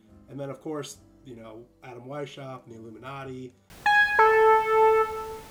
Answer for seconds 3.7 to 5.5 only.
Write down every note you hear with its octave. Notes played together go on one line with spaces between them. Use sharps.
G#5
A4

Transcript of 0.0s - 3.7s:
And then of course, you know, Adam Weishaupt and the Illuminati,